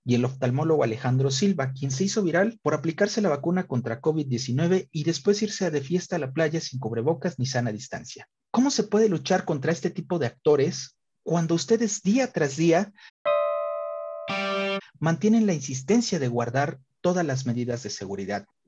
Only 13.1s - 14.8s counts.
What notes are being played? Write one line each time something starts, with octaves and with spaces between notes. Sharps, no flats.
D5 E5 C6 D#6
G3 G4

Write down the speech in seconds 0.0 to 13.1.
Y el oftalmólogo Alejandro Silva, quien se hizo viral por aplicarse la vacuna contra COVID-19 y después irse de fiesta a la playa sin cubrebocas ni sana distancia. ¿Cómo se puede luchar contra este tipo de actores cuando ustedes día tras día